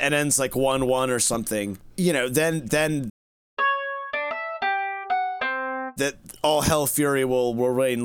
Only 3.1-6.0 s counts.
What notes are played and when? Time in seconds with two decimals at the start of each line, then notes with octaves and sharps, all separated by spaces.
3.58 C#5
4.13 D4
4.31 E5
4.62 G4
5.10 F#5
5.41 C4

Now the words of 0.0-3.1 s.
it ends like one one or something. You know, then then